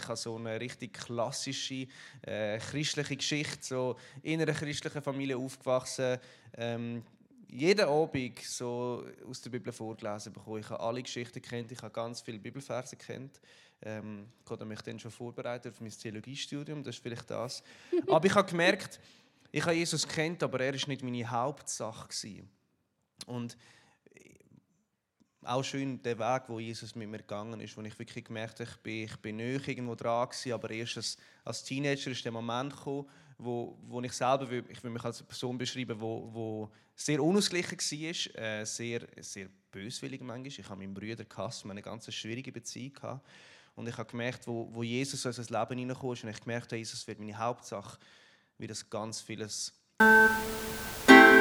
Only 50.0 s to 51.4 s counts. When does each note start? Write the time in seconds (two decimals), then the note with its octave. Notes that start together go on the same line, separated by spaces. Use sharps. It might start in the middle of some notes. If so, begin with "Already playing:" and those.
Already playing: A3
51.08 A3 C4 E4 G4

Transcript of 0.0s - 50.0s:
Ich habe so eine richtig klassische äh, christliche Geschichte, so in einer christlichen Familie aufgewachsen. Ähm, jeden Abend so aus der Bibel vorgelesen bekommen. Ich habe alle Geschichten kennt, ich habe ganz viele Bibelverse kennt. Ähm, ich habe mich dann schon vorbereitet auf mein Theologiestudium, das ist vielleicht das. Aber ich habe gemerkt, ich habe Jesus kennt, aber er ist nicht meine Hauptsache gewesen. Und auch schön der Weg, wo Jesus mit mir gegangen ist, wo ich wirklich gemerkt habe, ich bin, ich bin nicht irgendwo dran gewesen, aber erst als, als Teenager ist der Moment gekommen, wo, wo ich selber, ich will mich als Person beschreiben, wo, wo sehr unausgeglichen war, äh, sehr, sehr böswillig manchmal. Ich habe meinen Brüder gehasst, eine ganz schwierige Beziehung gehabt. Und ich habe gemerkt, wo, wo Jesus in unser Leben hineinkam, und ich gemerkt Jesus wird meine Hauptsache, wie das ganz vieles